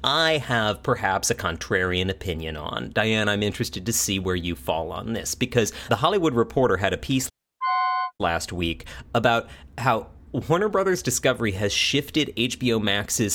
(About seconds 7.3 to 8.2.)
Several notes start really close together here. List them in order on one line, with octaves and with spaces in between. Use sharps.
C6 F#6 F#5